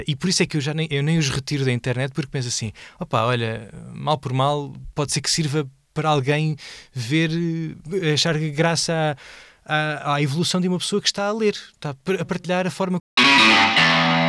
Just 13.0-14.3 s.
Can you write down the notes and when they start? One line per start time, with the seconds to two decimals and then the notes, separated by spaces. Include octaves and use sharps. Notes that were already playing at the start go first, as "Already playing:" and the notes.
13.19 B2
13.25 C#3
13.39 A2
13.51 G2
13.78 E2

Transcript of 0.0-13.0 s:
E por isso é que eu já nem, eu nem os retiro da internet, porque penso assim: opá, olha, mal por mal, pode ser que sirva para alguém ver, achar graça à, à, evolução de uma pessoa que está a ler, está a partilhar a forma